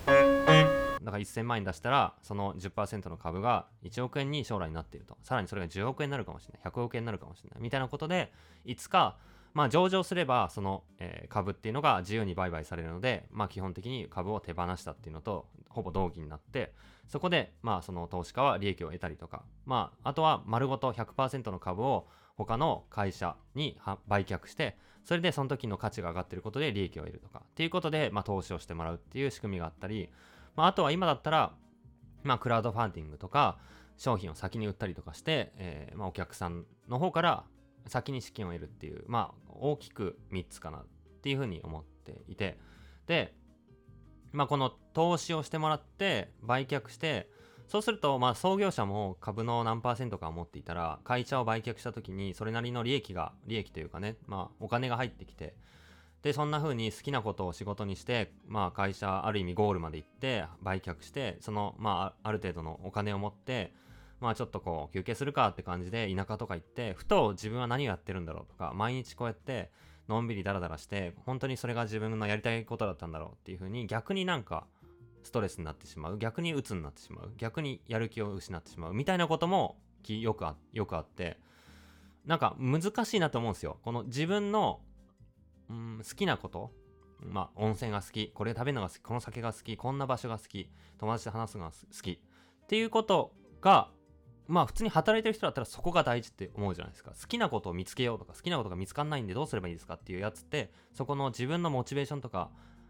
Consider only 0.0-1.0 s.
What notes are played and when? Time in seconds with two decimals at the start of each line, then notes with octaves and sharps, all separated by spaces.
0.07 C#3 C#5
0.47 D#3 C#5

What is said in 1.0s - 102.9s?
だから1000万円出したら、その10%の株が1億円に将来になっていると。さらにそれが10億円になるかもしれない。100億円になるかもしれない。みたいなことで、いつか、まあ上場すれば、その、えー株っていうのが自由に売買されるので、まあ基本的に株を手放したっていうのと、ほぼ同義になって、そこで、まあその投資家は利益を得たりとか、まああとは丸ごと100%の株を他の会社に売却して、それでその時の価値が上がってることで利益を得るとか、っていうことで、まあ投資をしてもらうっていう仕組みがあったり、まああとは今だったら、まあクラウドファンディングとか、商品を先に売ったりとかして、えーまあお客さんの方から 先に資金を得るっていう、まあ大きく3つかなっ ていうふうに思っていて、で、まあこの投資をしてもらって、売却して、そうすると、まあ創業者も株の何パーセントかを持っていたら、会社を売却した時にそれなりの利益が、利益というかね、まあお金が入ってきて、で、そんな風に好きなことを仕事にして、まあ会社ある意味ゴールまで行って売却して、そのまあある程度のお金を持って、まあちょっとこう休憩するかって感じで田舎とか行って、ふと自分は何をやってるんだろうとか、毎日こうやってのんびりダラダラして、本当にそれが自分のやりたいことだったんだろうっていう風に逆になんかストレスになってしまう。逆に鬱になってしまう。逆にやる気を失ってしまう。みたいなこともよくあよくあって、なんか難しいなと思うんですよ。この自分の、うん、好きなことまあ、温泉が好き、これ食べるのが好き、この酒が好き、こんな場所が好き、友達と話すのが好き。っていうことが、まあ普通に働いてる人だったらそこが大事って思うじゃないですか。好きなことを見つけようとか、好きなことが見つかんないんでどうすればいいですかっていうやつって、そこの自分のモチベーションとか、